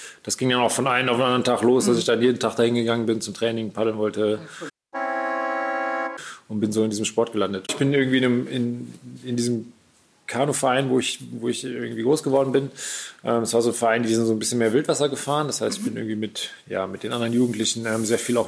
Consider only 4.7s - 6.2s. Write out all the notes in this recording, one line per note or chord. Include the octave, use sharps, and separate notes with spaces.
C4 C#4 E4 C#5